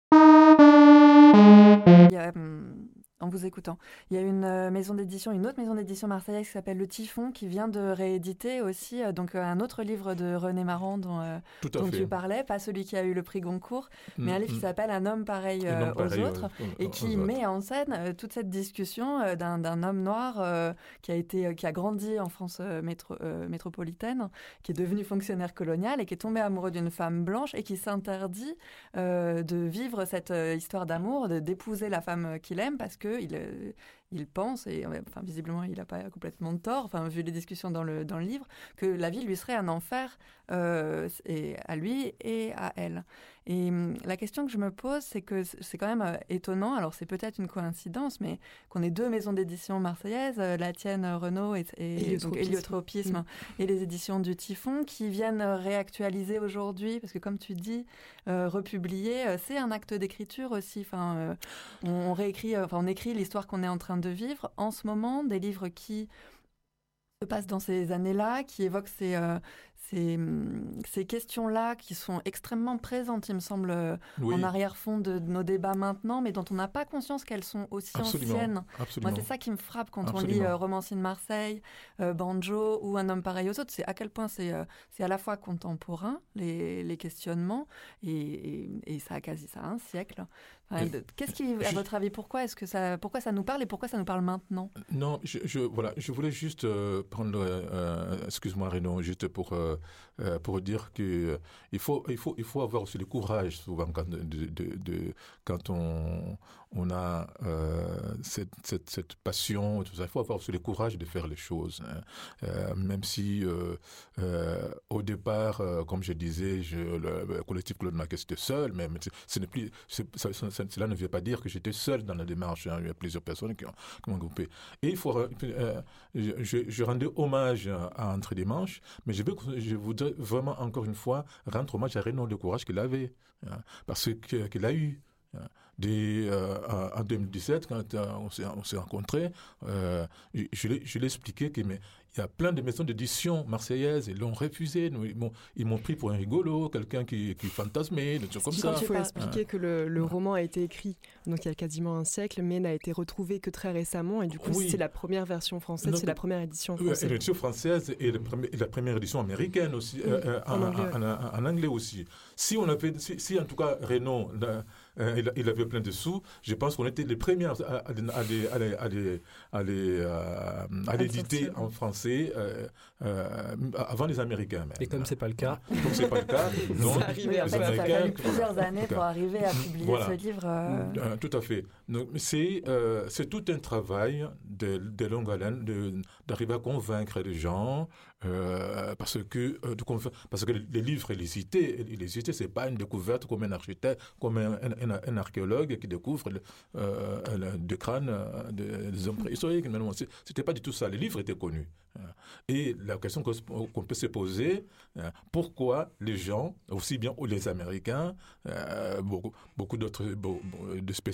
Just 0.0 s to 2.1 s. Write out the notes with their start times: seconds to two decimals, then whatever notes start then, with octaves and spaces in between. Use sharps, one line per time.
0.12 D#4
0.59 D4
1.33 G#3
1.86 F3